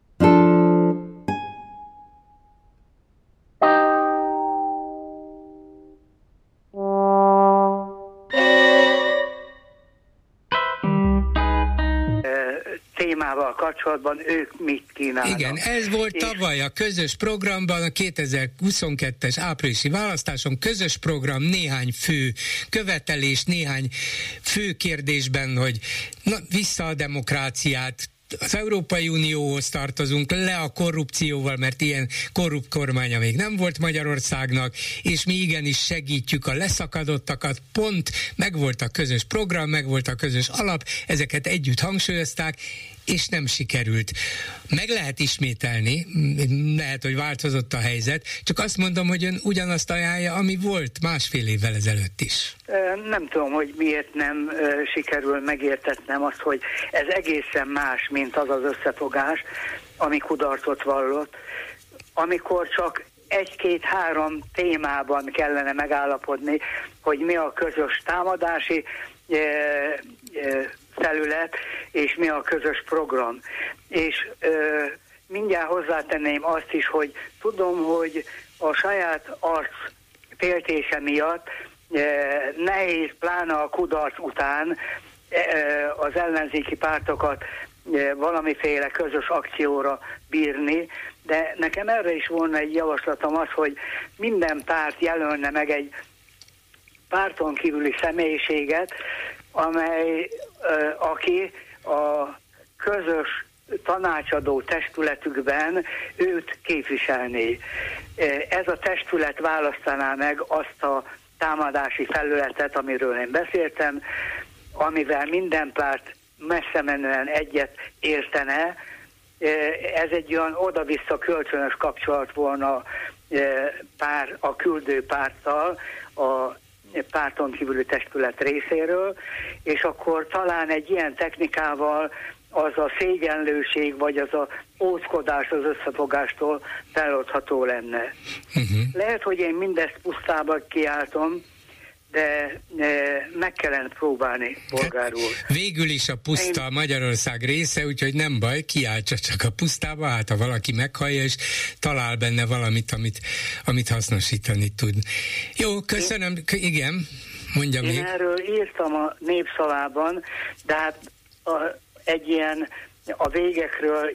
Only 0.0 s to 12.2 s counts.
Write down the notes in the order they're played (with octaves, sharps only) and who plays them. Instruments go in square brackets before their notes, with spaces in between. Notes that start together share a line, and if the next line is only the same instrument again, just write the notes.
[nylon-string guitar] F3 D4 F4 A4
G#5
[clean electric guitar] D#4 G4 C5 D#5
[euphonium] G3
[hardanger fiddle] C4 F#4 [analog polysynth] C#5 D5 [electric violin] B5 A#6
[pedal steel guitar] B4 C5 E5
[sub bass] D#3 [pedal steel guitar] G3
[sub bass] C2
[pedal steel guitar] D#4 G#4 B4
D#4
[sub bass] A2